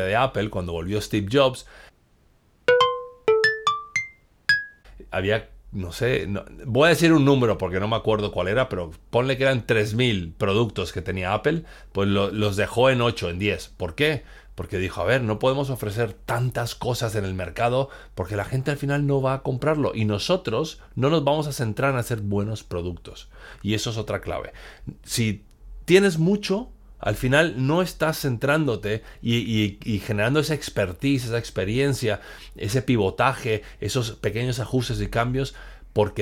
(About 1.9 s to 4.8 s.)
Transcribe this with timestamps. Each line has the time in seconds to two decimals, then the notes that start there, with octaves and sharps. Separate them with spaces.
2.68 B4
2.81 C6
3.28 A4
3.44 A6
3.67 D6
3.96 C7
4.49 G#6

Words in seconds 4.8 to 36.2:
había no sé, voy a decir un número porque no me acuerdo cuál era, pero ponle que eran 3.000 productos que tenía Apple, pues los dejó en 8, en 10. ¿Por qué? Porque dijo, a ver, no podemos ofrecer tantas cosas en el mercado porque la gente al final no va a comprarlo y nosotros no nos vamos a centrar en hacer buenos productos. Y eso es otra clave. Si tienes mucho, al final no estás centrándote y, generando esa expertise, esa experiencia, ese pivotaje, esos pequeños ajustes y cambios, porque